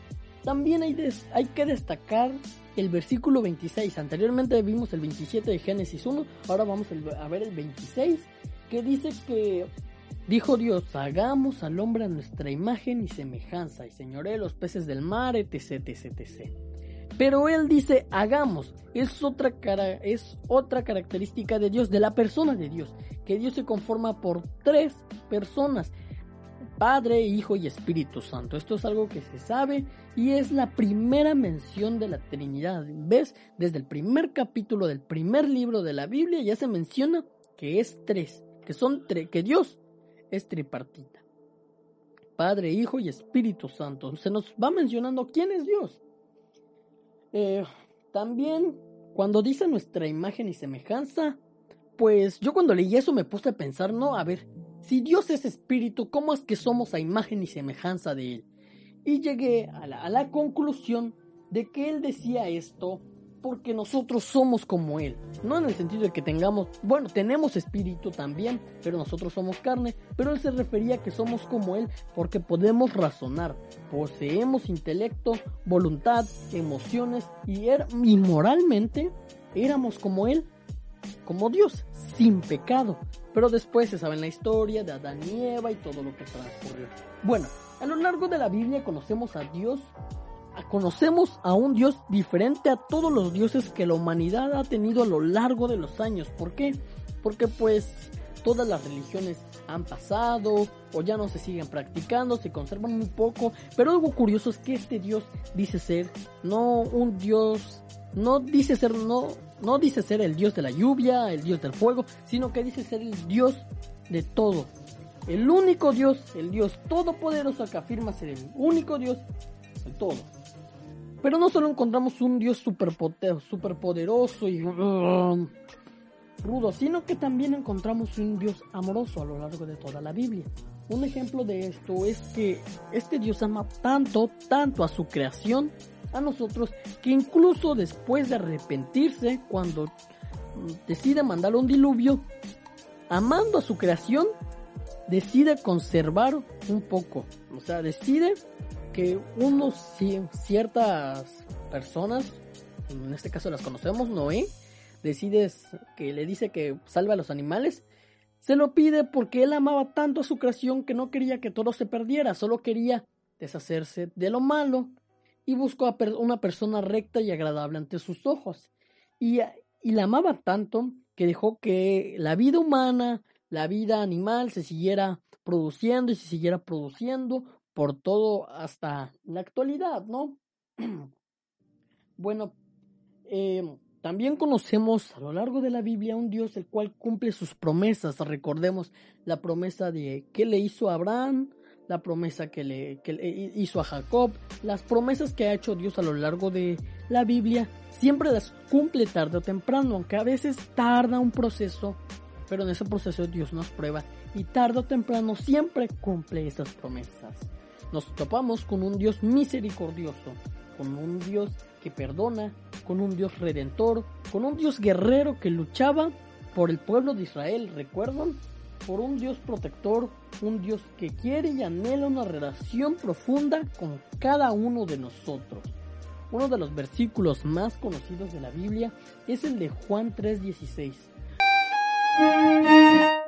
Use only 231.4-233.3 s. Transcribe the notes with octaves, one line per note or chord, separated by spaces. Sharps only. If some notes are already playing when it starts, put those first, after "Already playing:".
Already playing: G5
G#5
D#4
D#4 A#5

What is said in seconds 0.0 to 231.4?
También hay, hay que destacar el versículo 26, anteriormente vimos el 27 de Génesis 1, ahora vamos a ver el 26, que dice que Dijo Dios, hagamos al hombre a nuestra imagen y semejanza, y señoré los peces del mar, etc, etc, etc. Pero él dice, hagamos. Es otra, cara, es otra característica de Dios, de la persona de Dios. Que Dios se conforma por tres personas. Padre, Hijo y Espíritu Santo. Esto es algo que se sabe y es la primera mención de la Trinidad. ¿Ves? Desde el primer capítulo del primer libro de la Biblia ya se menciona que es tres. Que son tres, que Dios es tripartita. Padre, Hijo y Espíritu Santo. Se nos va mencionando quién es Dios. Eh, también, cuando dice nuestra imagen y semejanza, pues yo cuando leí eso me puse a pensar, no, a ver, si Dios es espíritu, ¿cómo es que somos a imagen y semejanza de Él? Y llegué a la, a la conclusión de que Él decía esto porque nosotros somos como Él. No en el sentido de que tengamos, bueno, tenemos espíritu también, pero nosotros somos carne. Pero Él se refería a que somos como Él porque podemos razonar, poseemos intelecto, voluntad, emociones y, er, y moralmente éramos como Él, como Dios, sin pecado. Pero después se sabe la historia de Adán y Eva y todo lo que transcurrió. Bueno, a lo largo de la Biblia conocemos a Dios conocemos a un Dios diferente a todos los dioses que la humanidad ha tenido a lo largo de los años. ¿Por qué? Porque pues todas las religiones han pasado o ya no se siguen practicando, se conservan muy poco, pero algo curioso es que este Dios dice ser no un Dios, no dice ser no no dice ser el Dios de la lluvia, el Dios del fuego, sino que dice ser el Dios de todo. El único Dios, el Dios todopoderoso que afirma ser el único Dios de todo. Pero no solo encontramos un dios superpoderoso y um, rudo, sino que también encontramos un dios amoroso a lo largo de toda la Biblia. Un ejemplo de esto es que este dios ama tanto, tanto a su creación, a nosotros, que incluso después de arrepentirse, cuando decide mandar un diluvio, amando a su creación, decide conservar un poco. O sea, decide que unos ciertas personas, en este caso las conocemos, Noé, decides que le dice que salve a los animales, se lo pide porque él amaba tanto a su creación que no quería que todo se perdiera, solo quería deshacerse de lo malo y buscó a una persona recta y agradable ante sus ojos. Y, y la amaba tanto que dejó que la vida humana, la vida animal se siguiera produciendo y se siguiera produciendo por todo hasta la actualidad, ¿no? bueno, eh, también conocemos a lo largo de la Biblia un Dios el cual cumple sus promesas. Recordemos la promesa de que le hizo a Abraham, la promesa que le, que le hizo a Jacob, las promesas que ha hecho Dios a lo largo de la Biblia, siempre las cumple tarde o temprano, aunque a veces tarda un proceso, pero en ese proceso Dios nos prueba y tarde o temprano siempre cumple esas promesas nos topamos con un Dios misericordioso, con un Dios que perdona, con un Dios redentor, con un Dios guerrero que luchaba por el pueblo de Israel, ¿recuerdan? Por un Dios protector, un Dios que quiere y anhela una relación profunda con cada uno de nosotros. Uno de los versículos más conocidos de la Biblia es el de Juan 3:16